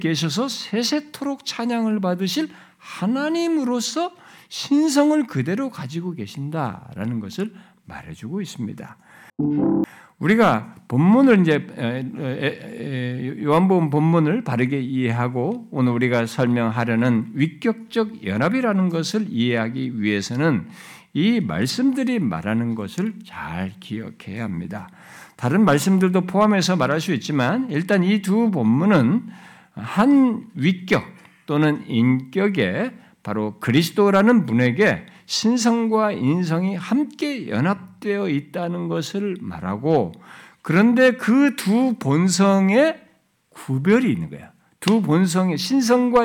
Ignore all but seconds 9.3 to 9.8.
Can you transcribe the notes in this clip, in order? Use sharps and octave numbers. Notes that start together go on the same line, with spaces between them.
D3
G3 C4 E4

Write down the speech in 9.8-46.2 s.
우리가 본문을 이제 요한복음 본문을 바르게 이해하고 오늘 우리가 설명하려는 위격적 연합이라는 것을 이해하기 위해서는 이 말씀들이 말하는 것을 잘 기억해야 합니다. 다른 말씀들도 포함해서 말할 수 있지만 일단 이두 본문은 한 위격 또는 인격에 바로 그리스도라는 분에게 신성과 인성이 함께 연합되어 있다는 것을 말하고 그런데 그두 본성에 구별이 있는 거야. 두 본성의 신성과